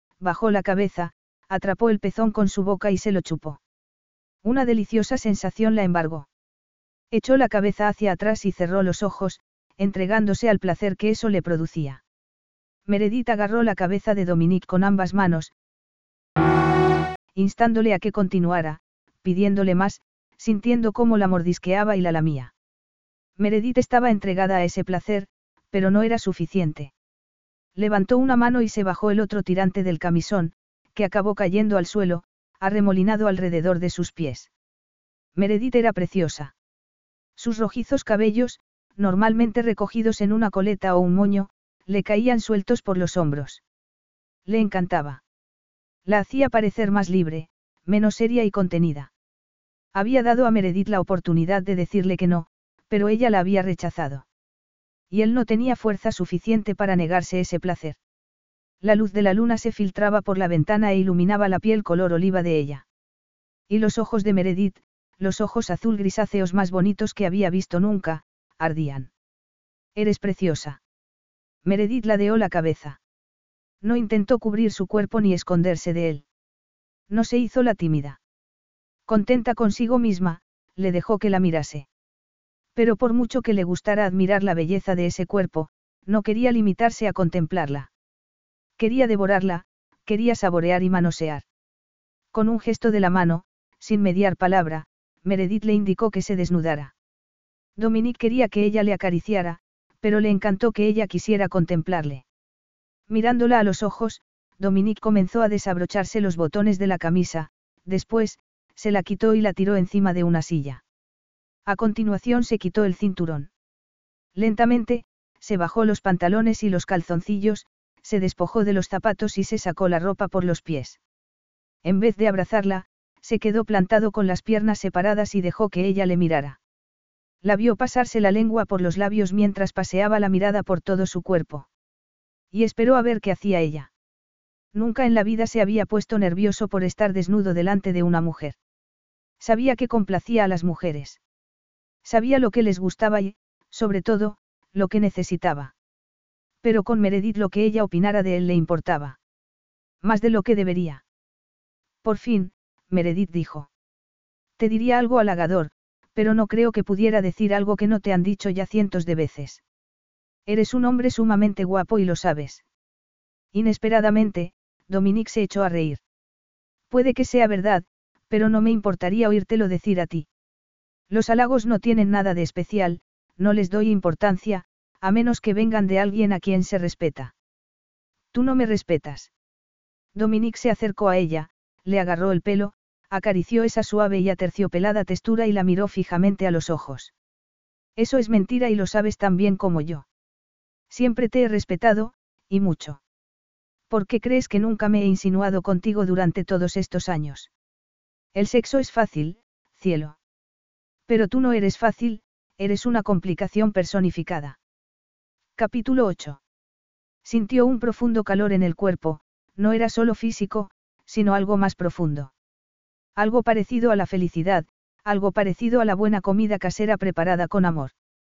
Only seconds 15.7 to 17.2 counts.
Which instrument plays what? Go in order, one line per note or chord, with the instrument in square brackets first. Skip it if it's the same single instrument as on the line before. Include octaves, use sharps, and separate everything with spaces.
[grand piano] D#2 E3 [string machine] F#4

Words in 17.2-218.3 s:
instándole a que continuara, pidiéndole más, sintiendo cómo la mordisqueaba y la lamía. Meredith estaba entregada a ese placer, pero no era suficiente. Levantó una mano y se bajó el otro tirante del camisón, que acabó cayendo al suelo, arremolinado alrededor de sus pies. Meredith era preciosa. Sus rojizos cabellos, normalmente recogidos en una coleta o un moño, le caían sueltos por los hombros. Le encantaba. La hacía parecer más libre, menos seria y contenida. Había dado a Meredith la oportunidad de decirle que no, pero ella la había rechazado. Y él no tenía fuerza suficiente para negarse ese placer. La luz de la luna se filtraba por la ventana e iluminaba la piel color oliva de ella. Y los ojos de Meredith, los ojos azul grisáceos más bonitos que había visto nunca, ardían. Eres preciosa. Meredith ladeó la cabeza. No intentó cubrir su cuerpo ni esconderse de él. No se hizo la tímida. Contenta consigo misma, le dejó que la mirase. Pero por mucho que le gustara admirar la belleza de ese cuerpo, no quería limitarse a contemplarla. Quería devorarla, quería saborear y manosear. Con un gesto de la mano, sin mediar palabra, Meredith le indicó que se desnudara. Dominique quería que ella le acariciara, pero le encantó que ella quisiera contemplarle. Mirándola a los ojos, Dominique comenzó a desabrocharse los botones de la camisa, después, se la quitó y la tiró encima de una silla. A continuación se quitó el cinturón. Lentamente, se bajó los pantalones y los calzoncillos, se despojó de los zapatos y se sacó la ropa por los pies. En vez de abrazarla, se quedó plantado con las piernas separadas y dejó que ella le mirara. La vio pasarse la lengua por los labios mientras paseaba la mirada por todo su cuerpo. Y esperó a ver qué hacía ella. Nunca en la vida se había puesto nervioso por estar desnudo delante de una mujer. Sabía que complacía a las mujeres. Sabía lo que les gustaba y, sobre todo, lo que necesitaba. Pero con Meredith lo que ella opinara de él le importaba. Más de lo que debería. Por fin, Meredith dijo. Te diría algo halagador, pero no creo que pudiera decir algo que no te han dicho ya cientos de veces. Eres un hombre sumamente guapo y lo sabes. Inesperadamente, Dominique se echó a reír. Puede que sea verdad, pero no me importaría oírtelo decir a ti. Los halagos no tienen nada de especial, no les doy importancia, a menos que vengan de alguien a quien se respeta. Tú no me respetas. Dominique se acercó a ella, le agarró el pelo, acarició esa suave y aterciopelada textura y la miró fijamente a los ojos. Eso es mentira y lo sabes tan bien como yo. Siempre te he respetado, y mucho. ¿Por qué crees que nunca me he insinuado contigo durante todos estos años? El sexo es fácil, cielo. Pero tú no eres fácil, eres una complicación personificada. Capítulo 8. Sintió un profundo calor en el cuerpo, no era solo físico, sino algo más profundo. Algo parecido a la felicidad, algo parecido a la buena comida casera preparada con amor.